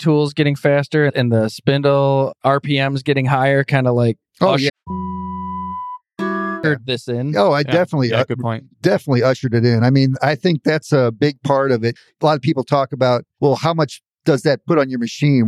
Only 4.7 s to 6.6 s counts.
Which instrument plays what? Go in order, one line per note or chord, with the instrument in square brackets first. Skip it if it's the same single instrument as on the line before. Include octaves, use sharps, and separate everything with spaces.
[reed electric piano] E2 F#3 [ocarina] B5
[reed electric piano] G3 [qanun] E4 F#4 [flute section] D6 G#6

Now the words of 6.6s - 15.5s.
ushered this in. Oh, I Yeah. definitely, Yeah, good point. definitely ushered it in. I mean, I think that's a big part of it. A lot of people talk about, well, how much does that put on your machine